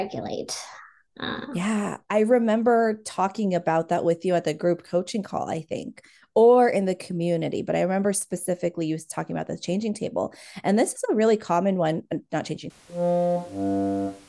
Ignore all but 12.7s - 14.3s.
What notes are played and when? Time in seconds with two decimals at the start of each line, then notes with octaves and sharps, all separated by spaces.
12.91 F3
13.45 G2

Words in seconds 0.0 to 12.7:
regulate. Uh, yeah, I remember talking about that with you at the group coaching call, I think, or in the community. But I remember specifically you talking about the changing table. And this is a really common one, uh, not changing